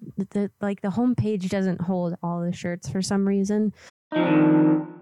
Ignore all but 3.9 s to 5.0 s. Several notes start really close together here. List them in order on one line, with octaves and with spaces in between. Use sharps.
D#4 F3 C4 D4 D#3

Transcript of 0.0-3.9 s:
the like the homepage doesn't hold all the shirts for some reason,